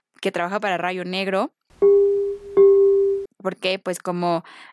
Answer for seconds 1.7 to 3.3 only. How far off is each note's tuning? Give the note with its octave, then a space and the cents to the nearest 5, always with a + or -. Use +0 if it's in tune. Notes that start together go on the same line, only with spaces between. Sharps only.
G4 +40
G4 +10